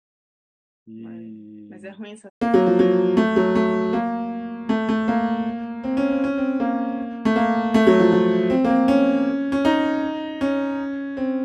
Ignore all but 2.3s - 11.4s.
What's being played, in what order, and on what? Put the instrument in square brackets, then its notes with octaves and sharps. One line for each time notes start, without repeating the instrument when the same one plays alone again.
[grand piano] A#3
F#3
F3
F#3
A3
F#3
A3
A#3
A3
A3
A#3
C4
C#4
C4
C#4
C4
A#3
A3
A#3
A3
F#3
F3
F3
C4
A#3
C4
C#4
C#4
D#4
C#4
C4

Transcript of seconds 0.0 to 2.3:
e... mas, mas é ruim essa